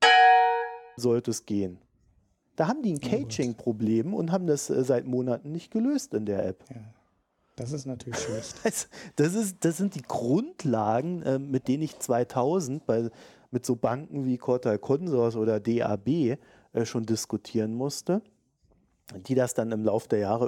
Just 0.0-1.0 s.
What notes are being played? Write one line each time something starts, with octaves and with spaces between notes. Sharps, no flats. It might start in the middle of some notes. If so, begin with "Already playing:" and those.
A#4 F#5 G#5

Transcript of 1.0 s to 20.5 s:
sollte es gehen. Da haben die ein Caching-Problem und haben das äh, seit Monaten nicht gelöst in der App. Ja. Das ist natürlich schlecht. Das, das, ist, das sind die Grundlagen, äh, mit denen ich 2000 bei, mit so Banken wie Cortal Consors oder DAB äh, schon diskutieren musste die das dann im Laufe der Jahre